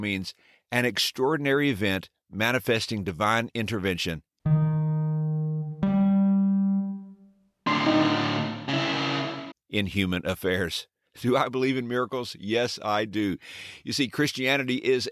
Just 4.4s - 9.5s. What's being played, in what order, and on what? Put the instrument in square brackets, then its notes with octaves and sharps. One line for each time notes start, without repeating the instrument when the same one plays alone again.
[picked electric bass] D#3
G3
[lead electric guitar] A2 D3 [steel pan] C6
[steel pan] D#4
[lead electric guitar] C#3 E4